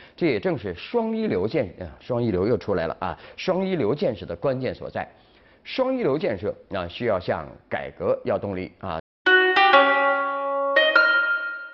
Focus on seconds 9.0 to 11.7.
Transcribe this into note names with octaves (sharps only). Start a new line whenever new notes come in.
F#4
G4
C#4
D#5
F6